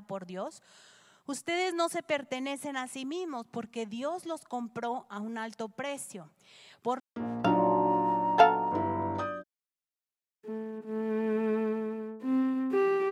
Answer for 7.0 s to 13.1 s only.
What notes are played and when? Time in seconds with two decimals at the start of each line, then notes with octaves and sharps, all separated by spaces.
7.16 A#1 A#3
7.44 A#1 F#3 D4 D#4 F4 F#4 F5 A#5
8.38 B3 A4 F5
8.71 G1 G2 E4
9.18 D5 D#6 G6
10.45 A3
10.85 A3
12.23 C4
12.72 G4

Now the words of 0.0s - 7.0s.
por Dios? Ustedes no se pertenecen a sí mismos porque Dios los compró a un alto precio. Por